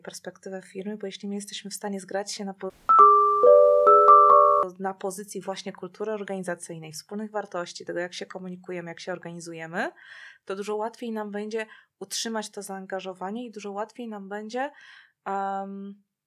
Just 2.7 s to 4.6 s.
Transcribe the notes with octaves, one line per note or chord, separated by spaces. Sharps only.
E6
G#4 D6
B4 D5
G#4 E6
D6
B4 D5 C#6